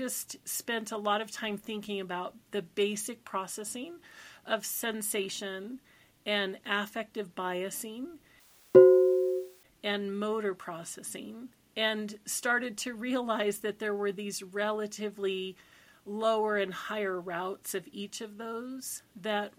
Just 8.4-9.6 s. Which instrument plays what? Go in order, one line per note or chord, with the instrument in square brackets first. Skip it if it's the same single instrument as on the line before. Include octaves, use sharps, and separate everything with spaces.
[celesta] F#4 C5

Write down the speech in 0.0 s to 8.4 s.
just spent a lot of time thinking about the basic processing of sensation and affective biasing